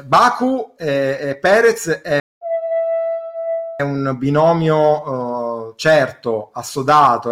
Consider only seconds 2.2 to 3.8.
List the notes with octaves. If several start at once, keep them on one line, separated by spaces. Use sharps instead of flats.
E5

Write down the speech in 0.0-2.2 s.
Baku e, e, Perez è